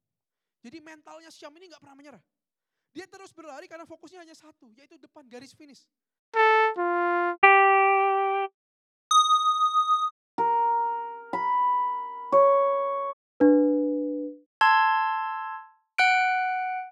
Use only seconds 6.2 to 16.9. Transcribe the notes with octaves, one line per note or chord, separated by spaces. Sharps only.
A4
F4
G4
D#6
A#4
B5
C#5
D4 B4
A5 C6 E6 G#6
F#5 F#6 D7